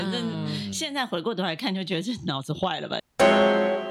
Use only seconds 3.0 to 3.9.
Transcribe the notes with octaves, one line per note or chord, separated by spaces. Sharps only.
F3 F#3 G#3 C4 E4 C#5